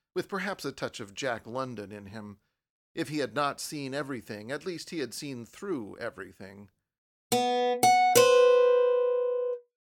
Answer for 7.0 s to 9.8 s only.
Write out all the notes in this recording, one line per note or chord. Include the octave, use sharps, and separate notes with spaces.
B3
F#5
B4 C5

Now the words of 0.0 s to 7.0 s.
with perhaps a touch of Jack London in him. If he had not seen everything, at least he had seen through everything.